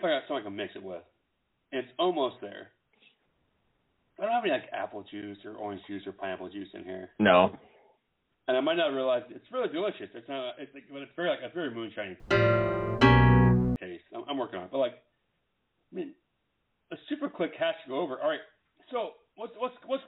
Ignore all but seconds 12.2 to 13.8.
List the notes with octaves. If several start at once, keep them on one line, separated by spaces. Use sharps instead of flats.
A2 F3 G3
B1 B2 A#3 C#4 G4